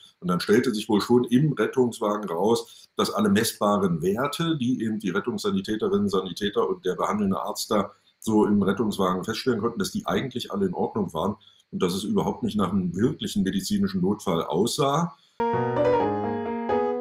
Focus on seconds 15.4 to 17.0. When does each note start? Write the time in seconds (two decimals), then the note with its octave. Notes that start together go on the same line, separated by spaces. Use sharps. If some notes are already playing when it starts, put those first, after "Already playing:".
Already playing: A#3 A#4
15.53 B2
15.76 D4 D5
15.85 B4
15.93 A#4
16.00 G#2 G#4
16.24 A#3
16.46 A#3
16.69 B3 G#4